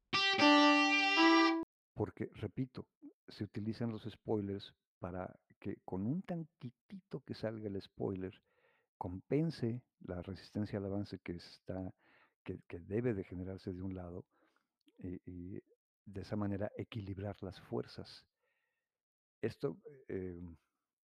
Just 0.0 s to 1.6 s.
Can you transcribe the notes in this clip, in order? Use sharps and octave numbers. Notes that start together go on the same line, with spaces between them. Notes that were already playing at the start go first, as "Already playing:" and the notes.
G4
D4 G4
E4